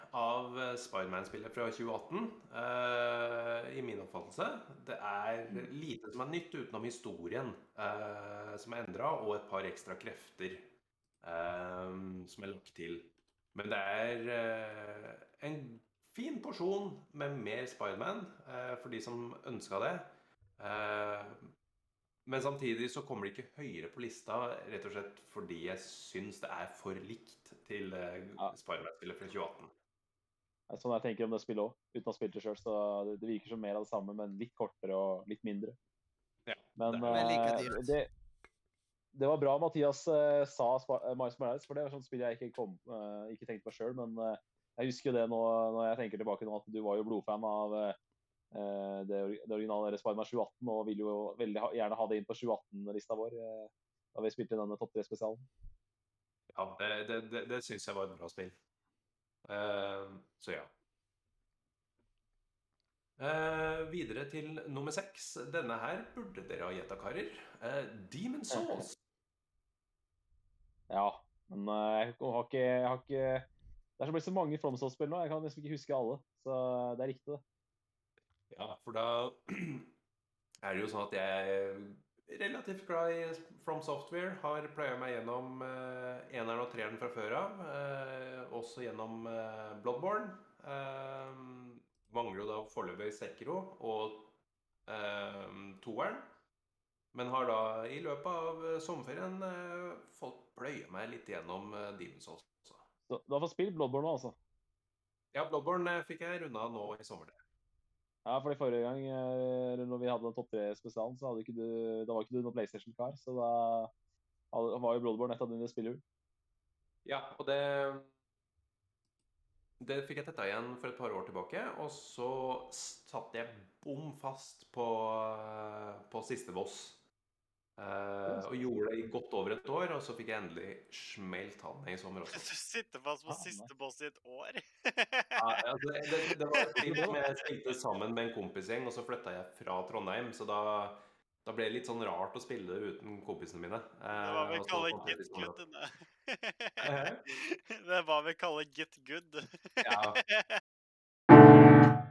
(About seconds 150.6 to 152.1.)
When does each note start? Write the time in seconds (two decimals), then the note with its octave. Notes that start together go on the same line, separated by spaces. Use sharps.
151.29 G#2 B2 D3 A3